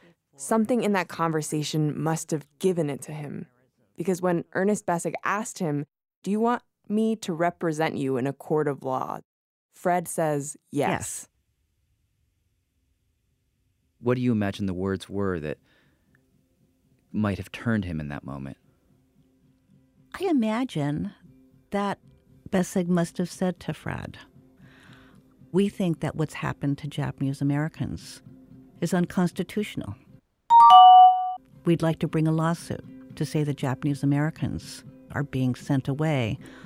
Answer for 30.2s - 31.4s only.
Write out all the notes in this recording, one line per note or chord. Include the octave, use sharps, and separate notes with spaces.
A#5
D6
F#5